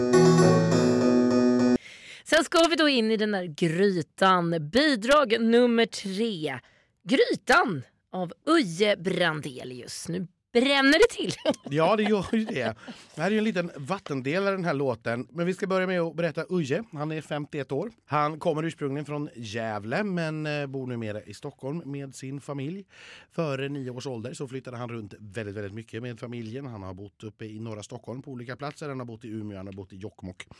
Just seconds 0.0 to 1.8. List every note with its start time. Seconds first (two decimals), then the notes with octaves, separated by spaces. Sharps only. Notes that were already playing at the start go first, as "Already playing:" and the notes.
Already playing: B2
0.13 E3 F#4
0.25 E4
0.38 A2 F#4
0.72 B2 E4
1.01 B2
1.31 B2
1.60 B2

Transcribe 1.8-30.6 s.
Sen ska vi då in i den där grytan. Bidrag nummer tre. Grytan av Uje Brandelius. Nu bränner det till. Ja, det gör ju det. Det här är ju en liten vattendelare den här låten. Men vi ska börja med att berätta Uje. Han är 51 år. Han kommer ursprungligen från Gävle men eh, bor numera i Stockholm med sin familj. Före nio års ålder så flyttade han runt väldigt, väldigt mycket med familjen. Han har bott uppe i norra Stockholm på olika platser. Han har bott i Umeå, han har bott i Jokkmokk.